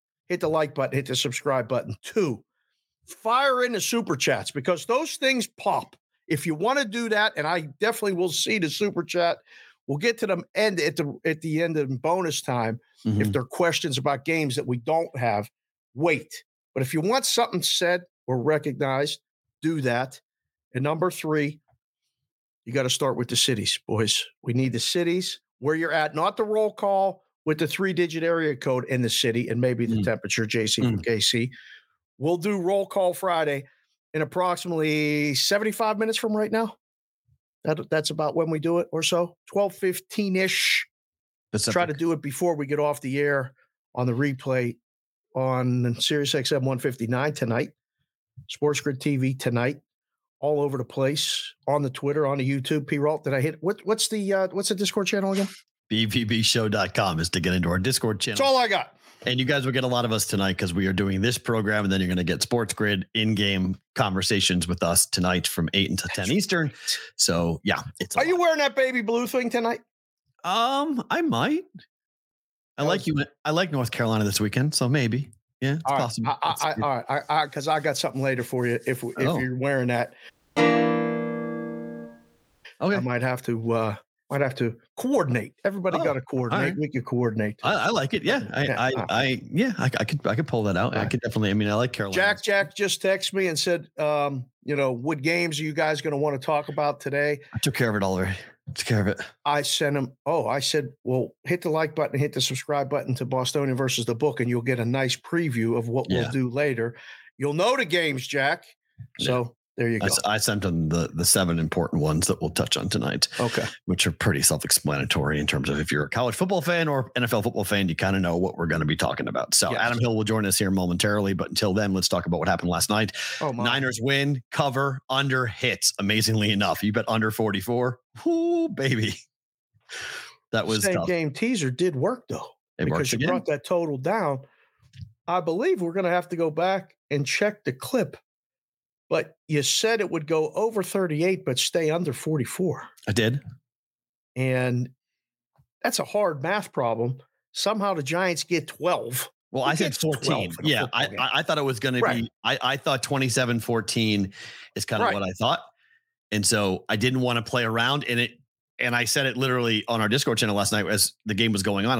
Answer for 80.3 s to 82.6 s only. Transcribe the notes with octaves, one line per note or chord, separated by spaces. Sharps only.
E3 A#3 D4